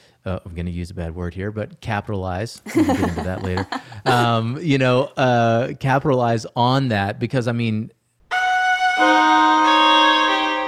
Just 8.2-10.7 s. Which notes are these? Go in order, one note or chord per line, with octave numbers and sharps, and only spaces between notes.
F#5
D#4 C5
C#5
G4